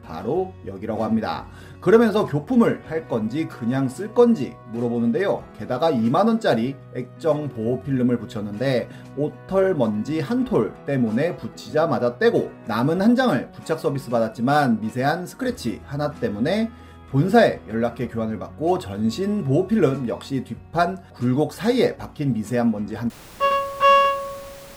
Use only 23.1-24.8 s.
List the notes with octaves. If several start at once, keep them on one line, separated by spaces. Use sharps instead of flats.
C#5
C#5